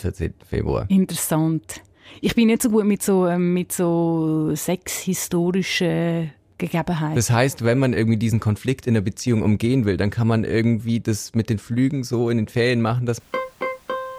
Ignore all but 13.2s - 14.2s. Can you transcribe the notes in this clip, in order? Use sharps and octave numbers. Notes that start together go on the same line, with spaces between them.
C5
C5
C5